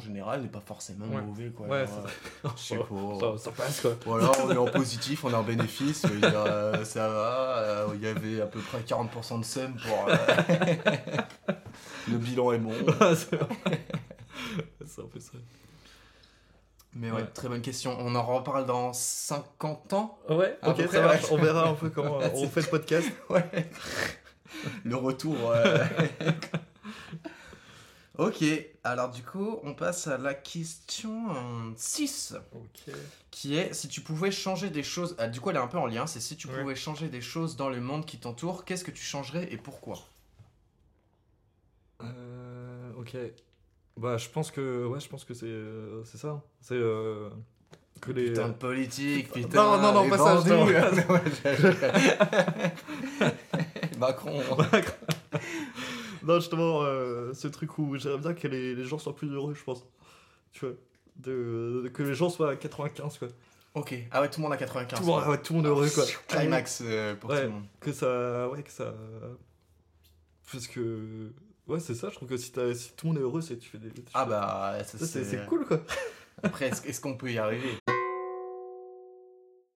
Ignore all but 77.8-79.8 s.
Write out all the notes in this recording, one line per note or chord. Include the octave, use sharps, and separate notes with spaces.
F#4 B4 C5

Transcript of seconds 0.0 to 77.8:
général n'est pas forcément Ouais. mauvais, quoi. Ouais, euh, sais pas. ça, ça passe, quoi. Voilà, on est en positif, on est en bénéfice, euh, ça va, euh, il y avait à peu près 40% de somme pour. euh, le bilan est bon. c'est c'est un peu ça. Mais ouais, Ouais. très bonne question. On en reparle dans 50 ans Ouais, À ok, peu ça près, marche. ouais. On verra un peu comment on fait le podcast. Ouais. Le retour. euh. ok, alors du coup, on passe à la question 6, Ok. qui est si tu pouvais changer des choses. ah, du coup, elle est un peu en lien. C'est si tu Ouais. pouvais changer des choses dans le monde qui t'entoure, qu'est-ce que tu changerais et pourquoi? Euh, ok. Bah, je pense que, ouais, je pense que c'est, euh, c'est ça. C'est euh, que les. Putain de politique, putain. Non, non, non, les pas ça. Ouais, j'ai- Macron. non, justement, euh, ce truc où j'aimerais bien que les, les gens soient plus heureux, je pense. Tu vois. De, de- que les gens soient à 95, quoi. Ok. Ah ouais, tout le monde a 95. Tout le monde, ouais, tout le monde heureux, quoi. Climax euh, pour Ouais. tout le monde. Que ça. Ouais, que ça. Parce que. Ouais, c'est ça, je trouve que si, t'as- si tout le monde est heureux, c'est que tu fais des. tu Ah fais- bah, ça, Ça, c'est cool, quoi. Après, est-ce, qu'on peut y arriver?